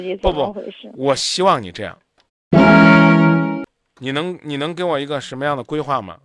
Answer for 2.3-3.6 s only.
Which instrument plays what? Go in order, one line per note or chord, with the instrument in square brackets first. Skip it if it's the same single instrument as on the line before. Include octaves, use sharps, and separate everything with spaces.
[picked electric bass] E3 G#3 [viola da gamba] C#4 A#4